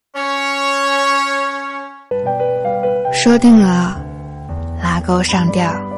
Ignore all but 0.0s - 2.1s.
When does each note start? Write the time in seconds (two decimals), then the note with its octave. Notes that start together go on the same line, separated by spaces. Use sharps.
0.15 C#4 C#5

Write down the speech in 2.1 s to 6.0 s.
说定了，拉钩上吊，